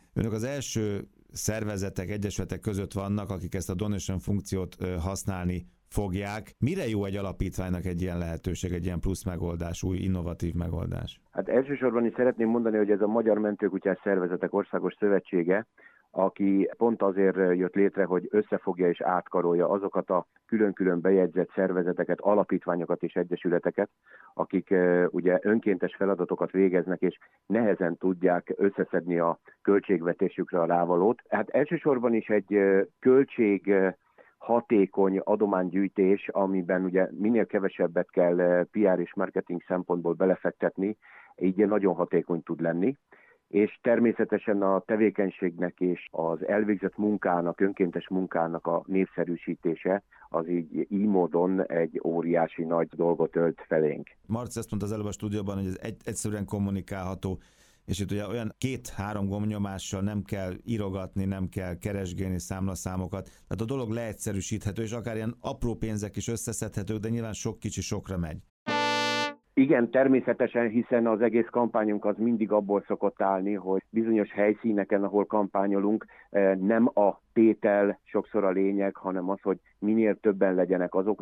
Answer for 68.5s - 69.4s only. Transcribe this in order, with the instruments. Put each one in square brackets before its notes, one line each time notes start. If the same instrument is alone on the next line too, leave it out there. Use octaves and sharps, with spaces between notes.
[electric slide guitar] A#2 A4 B4 [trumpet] D4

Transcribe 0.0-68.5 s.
Önök az első szervezetek, egyesületek között vannak, akik ezt a donation funkciót használni fogják. Mire jó egy alapítványnak egy ilyen lehetőség, egy ilyen plusz megoldás, új innovatív megoldás? Hát elsősorban is szeretném mondani, hogy ez a Magyar Mentőkutyás Szervezetek Országos Szövetsége, aki pont azért jött létre, hogy összefogja és átkarolja azokat a külön-külön bejegyzett szervezeteket, alapítványokat és egyesületeket, akik ugye önkéntes feladatokat végeznek, és nehezen tudják összeszedni a költségvetésükre a rávalót. Hát elsősorban is egy költség hatékony adománygyűjtés, amiben ugye minél kevesebbet kell PR és marketing szempontból belefektetni, így nagyon hatékony tud lenni és természetesen a tevékenységnek és az elvégzett munkának, önkéntes munkának a népszerűsítése az így, így módon egy óriási nagy dolgot ölt felénk. Marci azt mondta az előbb a stúdióban, hogy ez egy, egyszerűen kommunikálható és itt ugye olyan két-három gombnyomással nem kell írogatni, nem kell keresgélni számlaszámokat, tehát a dolog leegyszerűsíthető, és akár ilyen apró pénzek is összeszedhetők, de nyilván sok kicsi sokra megy.